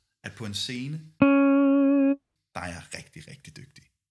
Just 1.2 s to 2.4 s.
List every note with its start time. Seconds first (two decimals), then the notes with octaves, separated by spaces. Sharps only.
1.22 C#4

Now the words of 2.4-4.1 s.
der er jeg rigtig, rigtig dygtig.